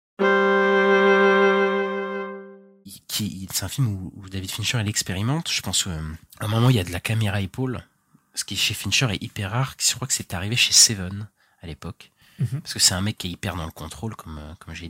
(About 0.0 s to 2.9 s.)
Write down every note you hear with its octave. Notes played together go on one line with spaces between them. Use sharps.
G3 C5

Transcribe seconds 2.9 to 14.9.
qui c'est un film où, David Fincher il expérimente. Je pense euh, à un moment il y a de la caméra épaule ce qui chez Fincher est hyper rare. Je crois que c'est arrivé chez Seven à l'époque Mhm. parce que c'est un mec qui est hyper dans le contrôle comme euh, comme j'ai